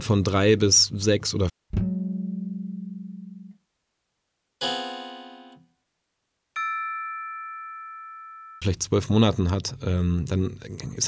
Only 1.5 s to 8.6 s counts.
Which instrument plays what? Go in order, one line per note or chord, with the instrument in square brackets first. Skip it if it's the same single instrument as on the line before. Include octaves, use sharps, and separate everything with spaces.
[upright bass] F#3 G#3
[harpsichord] B3 C4 F4 G#4 B4
[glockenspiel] E6 A6 D7